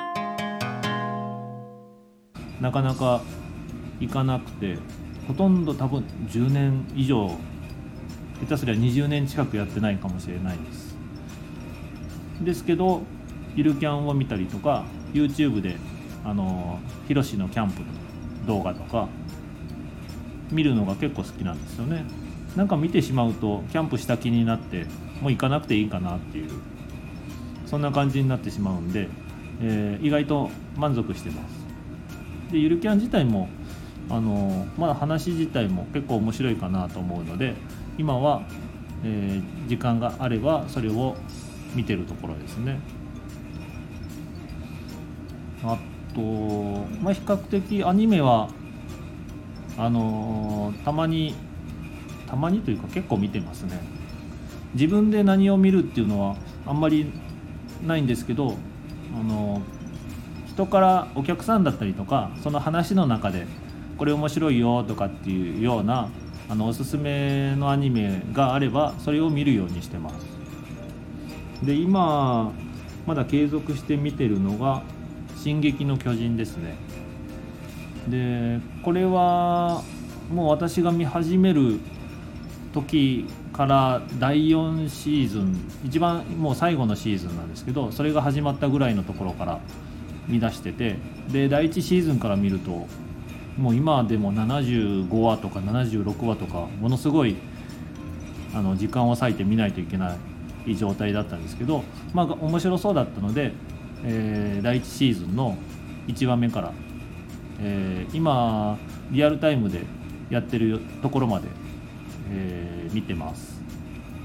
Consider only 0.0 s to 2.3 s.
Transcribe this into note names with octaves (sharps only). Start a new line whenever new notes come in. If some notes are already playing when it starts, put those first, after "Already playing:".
Already playing: F4
G#3
G#3
B2
G#3 F4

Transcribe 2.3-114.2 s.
なかなか行かなくて ほとんど多分10年以上 下手すりゃ20年近くやってないかもしれないです。ですけど ゆるキャンを見たりとか YouTube で あのヒロシのキャンプの動画とか見るのが結構好きなんですよね。なんか見てしまうとキャンプした気になってもう行かなくていいかなっていうそんな感じになってしまうんで、えー、意外と満足してます。でゆるキャン自体もあのまだ話自体も結構面白いかなと思うので今は、えー、時間があればそれを見てるところですね。あと、まあ、比較的アニメはあのたまにたまにというか結構見てますね。自分で何を見るっていうのはあんまりないんですけどあの人からお客さんだったりとかその話の中でこれ面白いよとかっていうようなあのおすすめのアニメがあればそれを見るようにしてます。で今まだ継続して見てるのが「進撃の巨人」ですね。でこれはもう私が見始める 時から第4シーズン一番もう最後のシーズンなんですけどそれが始まったぐらいのところから 見出してて で第1シーズンから見ると もう今でも75話とか76話とかものすごい あの時間を割いて見ないといけない状態だったんですけどまあ面白そうだったので、えー、第1シーズンの 1話目から、えー、今リアルタイムでやってるところまで、えー、見てます。